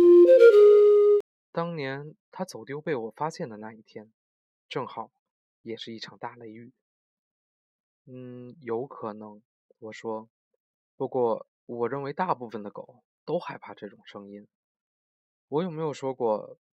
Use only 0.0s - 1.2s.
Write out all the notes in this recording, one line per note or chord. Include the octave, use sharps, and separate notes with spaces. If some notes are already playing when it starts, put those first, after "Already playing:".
Already playing: F4
C5
A#4
G#4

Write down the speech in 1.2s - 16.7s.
当年她走丢被我发现的那一天，正好也是一场大雷雨。嗯，有可能，我说。不过，我认为大部分的狗都害怕这种声音。我有没有说过？